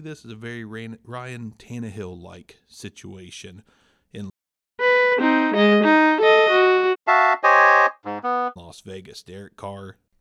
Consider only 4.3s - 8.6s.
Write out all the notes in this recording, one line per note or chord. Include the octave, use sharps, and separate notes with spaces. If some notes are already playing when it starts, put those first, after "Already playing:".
B4
C4 D#4
G#3 D#5
D#4
A4 D#5
F#4
F#4 E5 F5 A5
G4 C5 C#5 D#5 G#5
G#2
B3